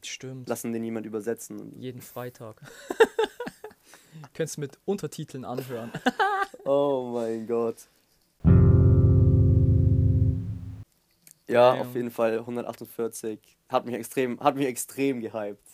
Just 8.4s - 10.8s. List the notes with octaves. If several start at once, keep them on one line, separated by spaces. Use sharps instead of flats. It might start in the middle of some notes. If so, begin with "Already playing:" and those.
D1 G#1 F2 C3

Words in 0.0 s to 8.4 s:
stimmt. Lassen den jemand übersetzen. Jeden Freitag. Könntest mit Untertiteln anhören. Oh mein Gott.